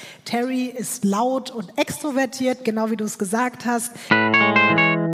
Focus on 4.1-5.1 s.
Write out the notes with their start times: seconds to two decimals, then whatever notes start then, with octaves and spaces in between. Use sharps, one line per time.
4.11 A2 B4
4.34 C#5
4.41 G#3
4.56 C5
4.70 E3
4.78 C#5